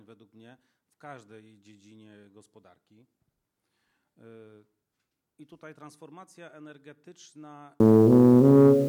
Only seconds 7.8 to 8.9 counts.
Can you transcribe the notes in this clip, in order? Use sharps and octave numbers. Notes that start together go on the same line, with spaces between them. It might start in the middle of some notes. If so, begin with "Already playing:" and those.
Already playing: A2
B2
C#3